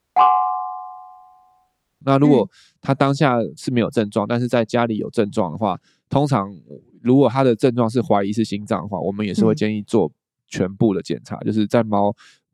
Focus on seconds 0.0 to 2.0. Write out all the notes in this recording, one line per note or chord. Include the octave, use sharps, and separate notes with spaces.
F#5 G#5 C6 D6